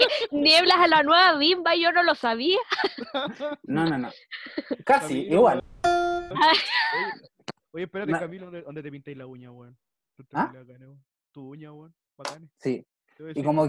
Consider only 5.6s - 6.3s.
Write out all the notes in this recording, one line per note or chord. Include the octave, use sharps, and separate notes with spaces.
F4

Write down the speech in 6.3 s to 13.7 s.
Oye, oye, espérate, Na- Camilo, ¿dónde, dónde te pintáis la uña, weón? No ¿Ah? Tu uña, weón. Bacanes. Sí. Y como